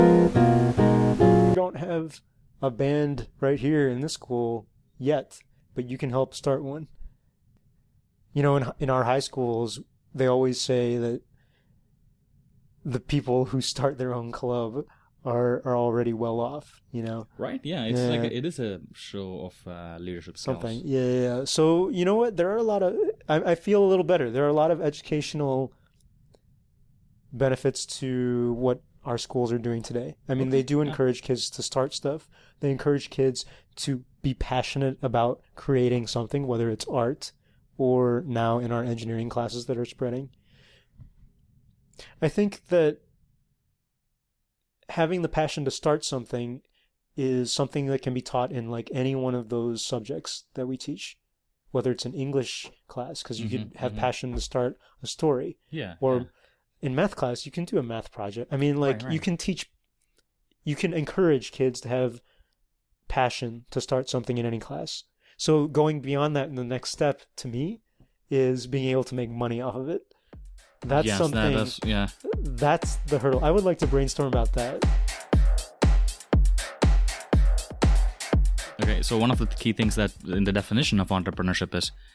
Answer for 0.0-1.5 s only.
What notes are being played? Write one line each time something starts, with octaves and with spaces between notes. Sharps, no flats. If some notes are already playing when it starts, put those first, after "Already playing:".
Already playing: F3 G#3 B3 F4 A#4
B2 A#3 F4
B2 G#3 D#4 A#4
A#2 F#3 C#4 F4 G#4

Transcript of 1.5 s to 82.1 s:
don't have a band right here in this school yet, but you can help start one. You know, in, in our high schools, they always say that the people who start their own club are are already well off. You know, right? Yeah, it's yeah. like a, it is a show of uh, leadership skills. Something, yeah, yeah. So you know what? There are a lot of. I, I feel a little better. There are a lot of educational benefits to what our schools are doing today. I mean, okay. they do encourage yeah. kids to start stuff. They encourage kids to be passionate about creating something, whether it's art or now in our engineering classes that are spreading. I think that having the passion to start something is something that can be taught in like any one of those subjects that we teach whether it's an english class because you mm-hmm, could have mm-hmm. passion to start a story yeah or yeah. in math class you can do a math project i mean like right, right. you can teach you can encourage kids to have passion to start something in any class so going beyond that in the next step to me is being able to make money off of it that's yes, something. That is, yeah. That's the hurdle. I would like to brainstorm about that. Okay, so one of the key things that in the definition of entrepreneurship is